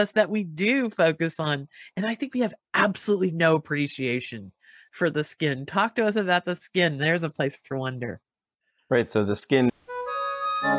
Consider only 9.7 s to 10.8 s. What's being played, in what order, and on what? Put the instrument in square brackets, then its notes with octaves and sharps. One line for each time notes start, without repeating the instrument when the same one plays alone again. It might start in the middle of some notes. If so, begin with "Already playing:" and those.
[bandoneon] B4
[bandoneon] C#5 [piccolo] D#6
[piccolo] D#6
[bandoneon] D3 G#3 C#4 [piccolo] A6